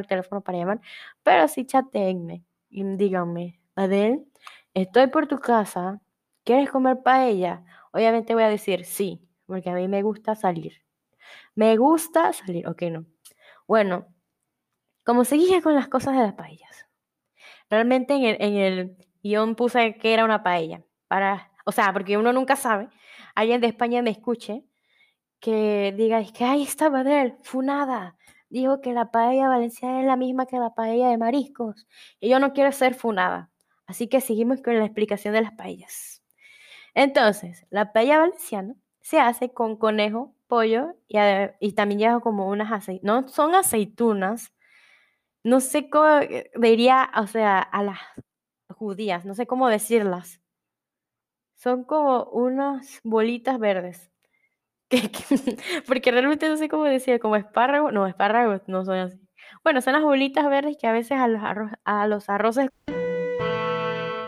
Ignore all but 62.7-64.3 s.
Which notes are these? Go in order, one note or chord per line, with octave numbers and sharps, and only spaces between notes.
F3 F#3 D4 B4
B2 E3 A3